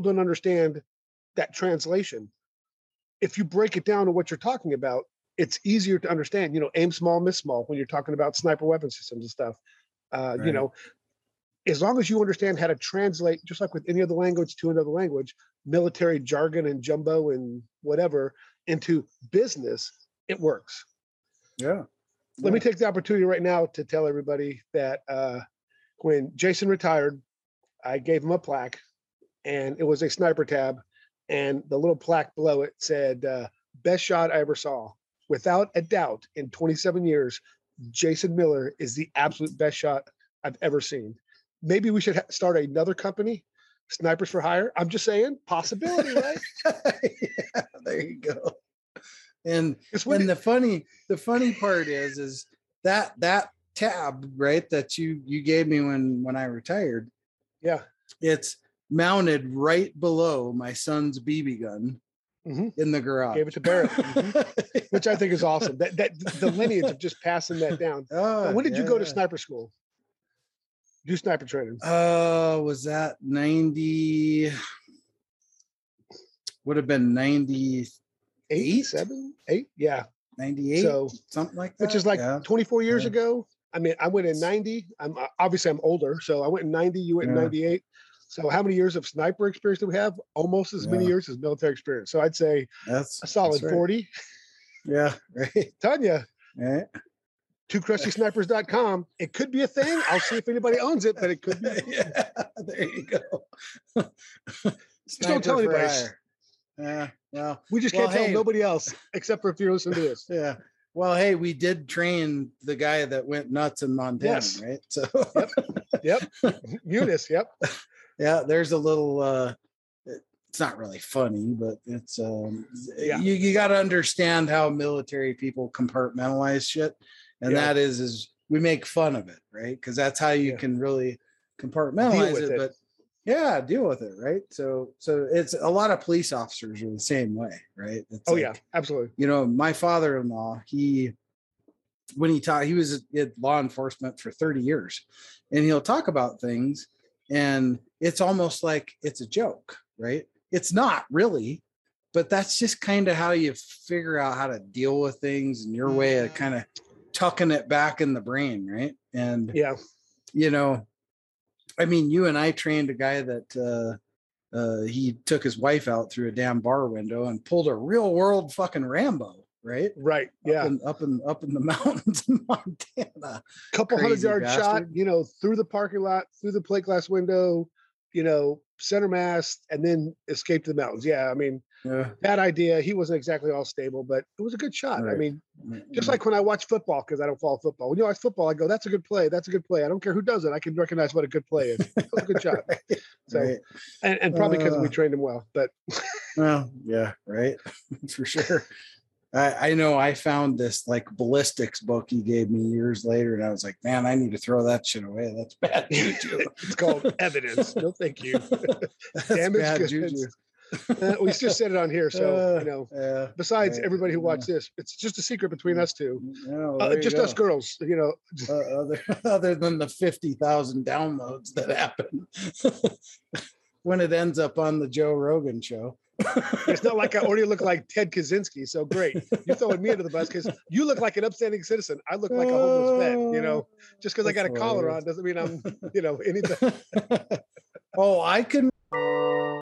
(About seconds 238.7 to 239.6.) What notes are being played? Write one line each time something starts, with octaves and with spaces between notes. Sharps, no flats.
D3 B4 A#5 D6 B6